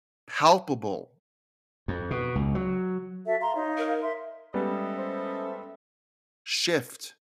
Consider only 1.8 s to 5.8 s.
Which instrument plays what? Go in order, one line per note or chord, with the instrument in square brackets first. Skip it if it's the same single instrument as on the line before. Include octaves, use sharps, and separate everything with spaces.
[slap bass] F2
B2
C#2
F#3
[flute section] F#4 A4 E5
F5 A#5 C6
D#4 C#5 F5
[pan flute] A#4
[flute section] E5 C6
[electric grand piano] G3 G#3 B3 [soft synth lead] C#4 [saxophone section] A4 D#5 E5
[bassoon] C5